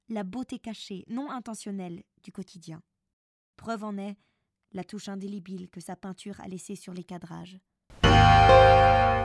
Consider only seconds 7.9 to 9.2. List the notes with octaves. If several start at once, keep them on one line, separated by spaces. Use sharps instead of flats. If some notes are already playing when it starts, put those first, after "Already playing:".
G#1 D#2 F5 G5 F#7
C5